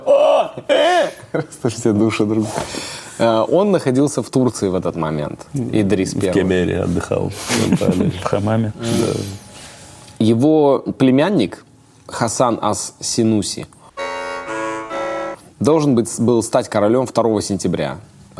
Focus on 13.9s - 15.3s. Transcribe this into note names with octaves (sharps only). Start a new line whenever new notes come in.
F2 A#4 C#5
A2 C#3
D2 G3 C#4 E4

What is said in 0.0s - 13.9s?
Просто все души друг друга. Э, Он находился в Турции в этот момент. Идрис В Первый. Кемере отдыхал. в. В хамаме. Его племянник Хасан Ас-Синуси